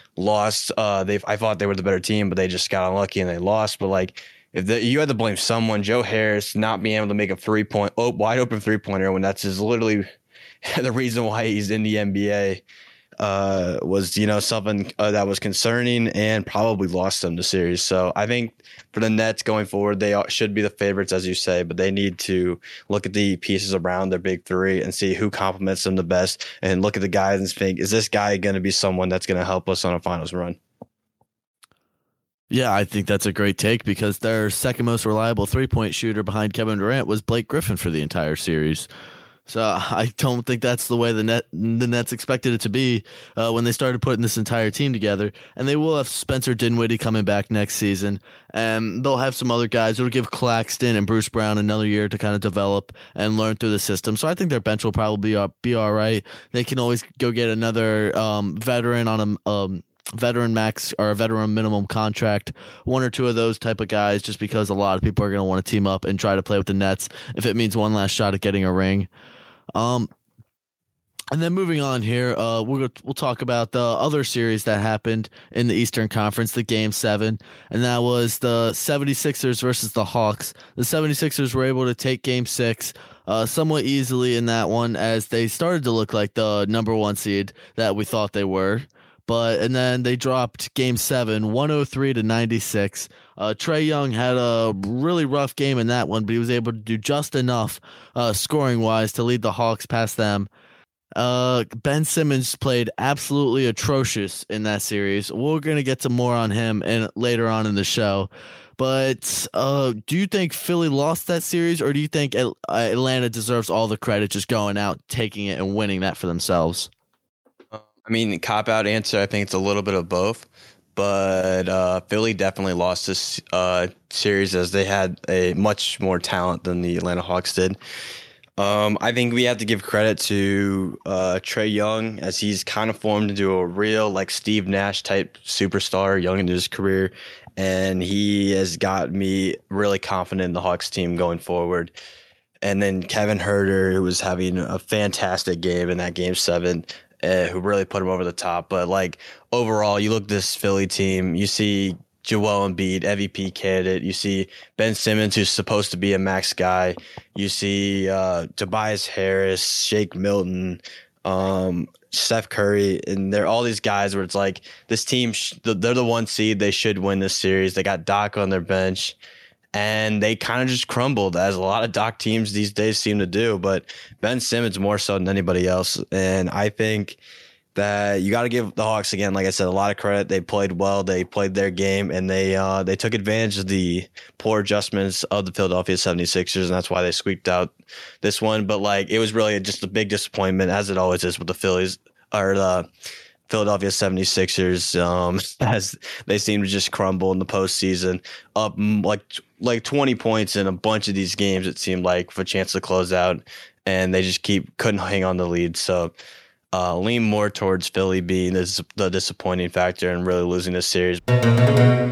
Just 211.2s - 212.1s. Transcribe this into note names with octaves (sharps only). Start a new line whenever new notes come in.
B2
A#2
B2
C#3
B2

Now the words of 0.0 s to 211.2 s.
lost. Uh, they, I thought they were the better team, but they just got unlucky and they lost. But like, if the, you had to blame someone, Joe Harris not being able to make a three point, oh, wide open three pointer when that's his literally the reason why he's in the NBA uh, was you know something uh, that was concerning and probably lost them the series. So I think for the Nets going forward, they should be the favorites as you say, but they need to look at the pieces around their big three and see who complements them the best, and look at the guys and think, is this guy going to be someone that's going to help us on a finals run? Yeah, I think that's a great take because their second most reliable three point shooter behind Kevin Durant was Blake Griffin for the entire series. So I don't think that's the way the net the Nets expected it to be uh, when they started putting this entire team together. And they will have Spencer Dinwiddie coming back next season, and they'll have some other guys. It'll give Claxton and Bruce Brown another year to kind of develop and learn through the system. So I think their bench will probably be, uh, be all right. They can always go get another um, veteran on a um, veteran max or a veteran minimum contract, one or two of those type of guys, just because a lot of people are going to want to team up and try to play with the Nets if it means one last shot at getting a ring. Um, And then moving on here, uh, we'll we'll talk about the other series that happened in the Eastern Conference, the Game 7, and that was the 76ers versus the Hawks. The 76ers were able to take Game 6 uh, somewhat easily in that one as they started to look like the number one seed that we thought they were. But and then they dropped game seven, 103 to 96. Uh, Trae Young had a really rough game in that one, but he was able to do just enough uh, scoring wise to lead the Hawks past them. Uh, ben Simmons played absolutely atrocious in that series. We're gonna get to more on him and later on in the show. But uh, do you think Philly lost that series, or do you think Atlanta deserves all the credit just going out, taking it, and winning that for themselves? I mean, cop out answer. I think it's a little bit of both, but uh, Philly definitely lost this uh, series as they had a much more talent than the Atlanta Hawks did. Um, I think we have to give credit to uh, Trae Young as he's kind of formed into a real like Steve Nash type superstar young into his career, and he has got me really confident in the Hawks team going forward. And then Kevin Huerter, who was having a fantastic game in that game seven, uh, who really put him over the top. But like overall, you look at this Philly team, you see Joel Embiid, MVP candidate. You see Ben Simmons, who's supposed to be a max guy. You see uh, Tobias Harris, Shake Milton, um, Seth Curry, and they're all these guys where it's like this team, sh- they're the one seed. They should win this series. They got Doc on their bench and they kind of just crumbled as a lot of doc teams these days seem to do. But Ben Simmons more so than anybody else, and I think that you got to give the Hawks again, like I said, a lot of credit. They played well, they played their game, and they uh, they took advantage of the poor adjustments of the Philadelphia 76ers, and that's why they squeaked out this one. But like it was really just a big disappointment, as it always is with the Phillies or the Philadelphia 76ers um, as they seem to just crumble in the postseason, up like like 20 points in a bunch of these games. It seemed like for a chance to close out, and they just keep couldn't hang on the lead. So uh, lean more towards Philly being the, the disappointing factor and really losing this series.